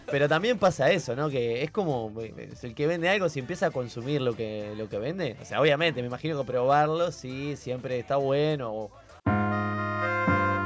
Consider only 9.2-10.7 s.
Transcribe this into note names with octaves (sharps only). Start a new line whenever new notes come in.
G#2 F4
D#5
F4
C5
G2 F4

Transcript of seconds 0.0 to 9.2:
Pero también pasa eso, ¿no? Que es como el que vende algo, si empieza a consumir lo que, lo que vende, o sea, obviamente, me imagino que probarlo, sí, siempre está bueno, o